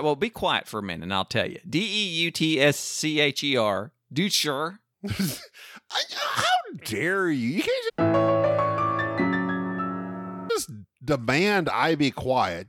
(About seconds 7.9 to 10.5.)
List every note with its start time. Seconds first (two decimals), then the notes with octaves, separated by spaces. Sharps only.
7.98 A2 E3 E5
8.14 C#5
8.28 C#5
8.44 D5
8.59 C#6
8.78 D6
8.99 A6
9.18 C#3 F#3 B6
9.33 A6
9.49 G#6
9.78 E6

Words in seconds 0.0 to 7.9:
well, be quiet for a minute and I'll tell you. D E U T S C H E R, Deutscher. How dare you? You can't